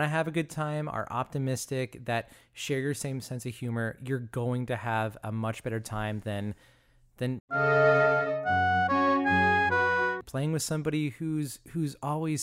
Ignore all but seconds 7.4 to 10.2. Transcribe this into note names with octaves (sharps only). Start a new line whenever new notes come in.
C#3 A4 D#5 F5
F#2 F#5
C#4 F#4 C#5
F#2 G#4 G#5
F#4 B4